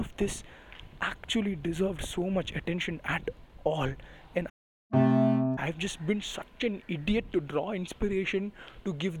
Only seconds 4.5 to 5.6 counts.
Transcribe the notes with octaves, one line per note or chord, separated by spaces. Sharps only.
C3 A3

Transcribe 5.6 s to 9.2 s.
i've just been such an idiot to draw inspiration to give